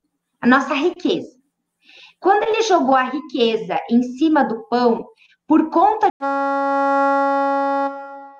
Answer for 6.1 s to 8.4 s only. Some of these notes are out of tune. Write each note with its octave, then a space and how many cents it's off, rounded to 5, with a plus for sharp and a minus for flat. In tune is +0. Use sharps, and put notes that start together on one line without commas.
C#4 +0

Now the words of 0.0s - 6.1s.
a nossa riqueza. Quando ele jogou a riqueza em cima do pão, por conta